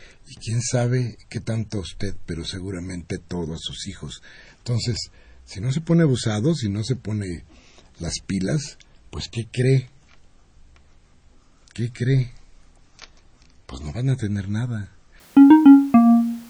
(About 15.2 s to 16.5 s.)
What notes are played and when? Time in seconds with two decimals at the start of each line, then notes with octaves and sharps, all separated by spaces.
15.37 C#4
15.50 D#4
15.66 C#4
15.94 A#3